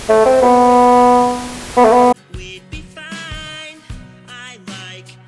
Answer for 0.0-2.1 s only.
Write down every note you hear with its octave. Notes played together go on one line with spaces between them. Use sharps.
A3
C4
B3
B3
A3
B3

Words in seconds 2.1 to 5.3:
we'd be fine. I like